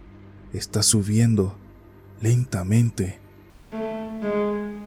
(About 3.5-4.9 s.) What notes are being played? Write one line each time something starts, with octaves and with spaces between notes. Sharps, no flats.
A3
G#3